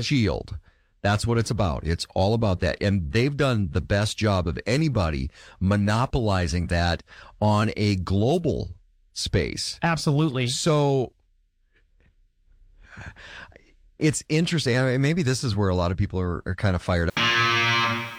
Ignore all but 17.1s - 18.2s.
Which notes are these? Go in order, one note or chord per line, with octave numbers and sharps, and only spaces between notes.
A#2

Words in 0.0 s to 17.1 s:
shield. That's what it's about. It's all about that. And they've done the best job of anybody monopolizing that on a global space. Absolutely. So it's interesting. I mean, maybe this is where a lot of people are, are kind of fired